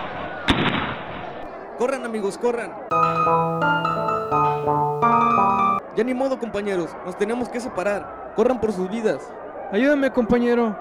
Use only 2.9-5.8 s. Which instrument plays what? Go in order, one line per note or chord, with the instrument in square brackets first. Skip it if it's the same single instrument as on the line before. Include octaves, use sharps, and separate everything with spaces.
[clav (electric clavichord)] E3 [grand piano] D#6
[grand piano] E6
D#6
[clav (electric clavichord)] E3
[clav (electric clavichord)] D4 [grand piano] F6
[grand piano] E6
[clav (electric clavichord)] A3
[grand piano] E6
[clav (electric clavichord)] D3 [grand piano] D#6
[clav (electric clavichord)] D3
[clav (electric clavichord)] A#3 [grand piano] D6
[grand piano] D#6
D6
D#6
[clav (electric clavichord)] G3 [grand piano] D6
[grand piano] D#6
D6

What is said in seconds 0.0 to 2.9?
Corran amigos, corran.